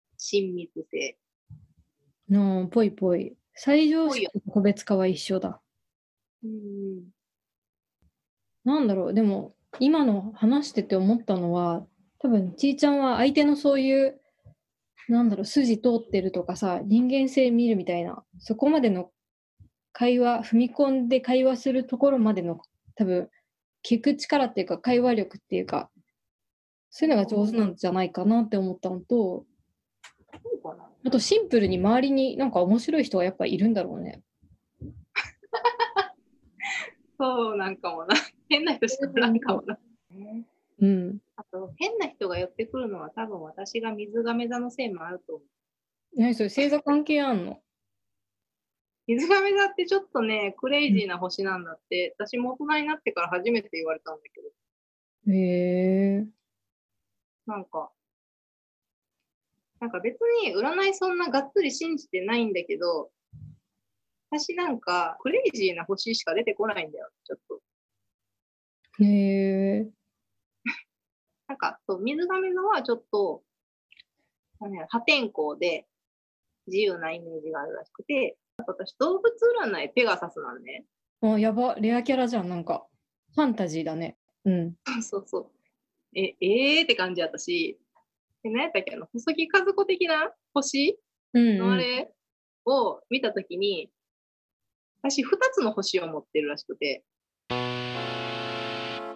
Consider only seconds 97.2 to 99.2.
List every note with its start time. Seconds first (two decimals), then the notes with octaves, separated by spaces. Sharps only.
97.51 B2 B3 D4
97.94 A3 C#4 F4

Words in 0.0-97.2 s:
親密性。のぽいぽい。最上ぽいよ式と個別化は一緒だ。うん。なんだろう、でも、今の話してて思ったのは、多分、ちーちゃんは相手のそういう、なんだろう、筋通ってるとかさ、人間性見るみたいな、そこまでの会話、踏み込んで会話するところまでの、多分、聞く力っていうか、会話力っていうか、そういうのが上手なんじゃないかなって思ったのと、そうかな。あとシンプルに周りになんか面白い人がやっぱいるんだろうね。そうなんかもな。変な人しかおらんかもな。うん。あと、変な人が寄ってくるのは多分私が水亀座のせいもあると思う。何それ、星座関係あんの？水亀座ってちょっとね、クレイジーな星なんだって、私も大人になってから初めて言われたんだけど、へえ。なんか、なんか別に占いそんながっつり信じてないんだけど、私なんかクレイジーな星しか出てこないんだよ、ちょっと。へえ。なんか、そう水亀座はちょっと、なんや破天荒で自由なイメージがあるらしくて、あと私動物占いペガサスなんね。あ、やば、レアキャラじゃん、なんか。ファンタジーだね。うん。そうそう。え、えーって感じやったし、で何やったっけ？あの、細木和子的な星？のあれを見たときに、私二つの星を持ってるらしくて、